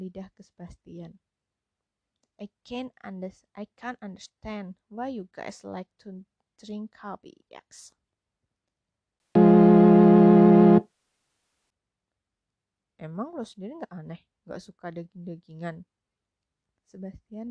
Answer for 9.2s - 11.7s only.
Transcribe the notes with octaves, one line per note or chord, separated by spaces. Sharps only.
F3 G#3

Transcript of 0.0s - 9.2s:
lidah ke Sebastian. I can't under I can't understand why you guys like to drink coffee, yes.